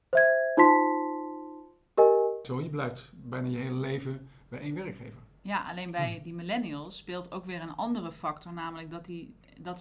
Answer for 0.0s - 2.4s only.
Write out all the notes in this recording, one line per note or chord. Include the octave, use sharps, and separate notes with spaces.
C5 E5 G#6
D#4 F4 C5 A5 C6 B6
G4 A#4 D#5 G#5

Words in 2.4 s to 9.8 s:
zo. Je blijft bijna je hele leven bij één werkgever. Ja, alleen bij die millennials speelt ook weer een andere factor, namelijk dat, die, dat